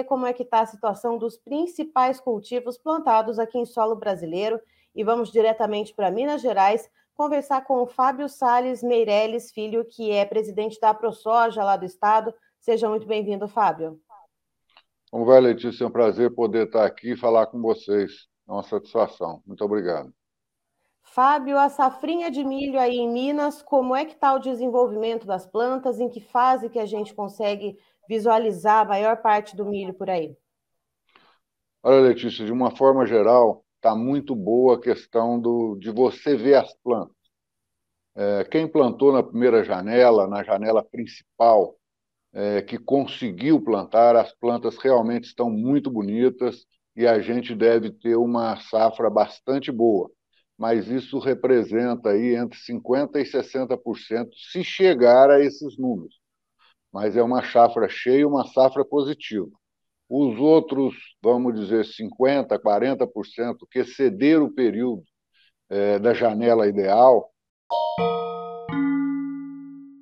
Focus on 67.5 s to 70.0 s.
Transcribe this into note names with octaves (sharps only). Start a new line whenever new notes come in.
D5 D#5 F5 A#5
F3 A#4 F5
E3 C#4